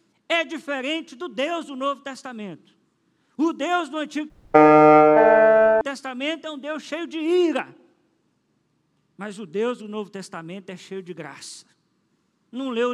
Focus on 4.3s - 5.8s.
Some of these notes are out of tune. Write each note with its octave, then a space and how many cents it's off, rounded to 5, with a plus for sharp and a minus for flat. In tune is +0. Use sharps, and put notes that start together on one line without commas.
D#3 -35
A3 +0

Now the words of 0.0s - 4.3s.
é diferente do Deus do Novo Testamento. O Deus do Antigo